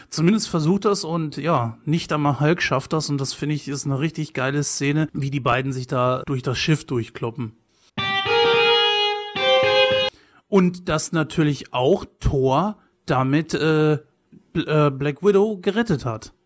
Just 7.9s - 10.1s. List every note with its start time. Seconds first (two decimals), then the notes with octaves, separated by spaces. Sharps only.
7.99 G4
8.26 G#4 A#4
8.45 G4
8.54 G#4
9.36 G4 C5
9.64 G#4
9.92 G#4